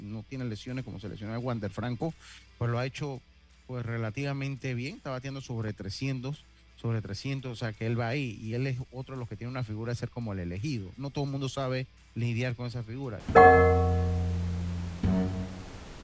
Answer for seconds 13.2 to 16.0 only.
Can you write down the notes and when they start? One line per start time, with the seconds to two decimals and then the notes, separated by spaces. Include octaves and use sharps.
13.28 F#2
13.35 F2 A#4 D#5 F#5 C#6
15.03 F#2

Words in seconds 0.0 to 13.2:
no tiene lesiones como se lesionó a Wander Franco, pues lo ha hecho pues relativamente bien, está batiendo sobre 300, sobre 300, o sea que él va ahí y él es otro de los que tiene una figura de ser como el elegido. No todo el mundo sabe lidiar con esa figura.